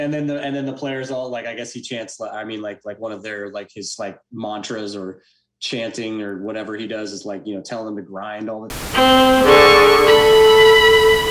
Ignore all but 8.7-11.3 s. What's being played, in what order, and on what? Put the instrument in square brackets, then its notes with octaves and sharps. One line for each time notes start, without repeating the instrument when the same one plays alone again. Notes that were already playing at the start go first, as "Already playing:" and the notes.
[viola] C4
[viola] D3 C#6 [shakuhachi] G#4
[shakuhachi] A4 [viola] B5